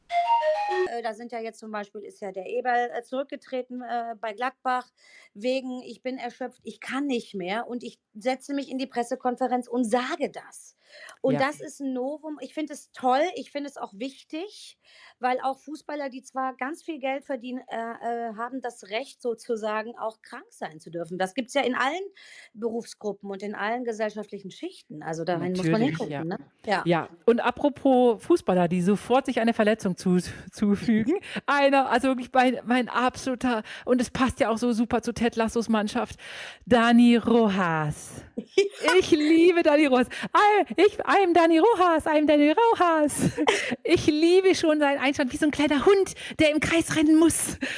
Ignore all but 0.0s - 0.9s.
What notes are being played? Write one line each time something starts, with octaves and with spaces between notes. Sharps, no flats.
F5
A#5
D#5
G#5
F#4